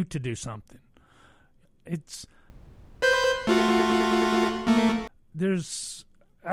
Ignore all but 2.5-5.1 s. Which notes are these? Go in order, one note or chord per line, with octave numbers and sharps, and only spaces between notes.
B4 C5 G6
A3 F4 F#4
A3 A#3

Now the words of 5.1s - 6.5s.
there's I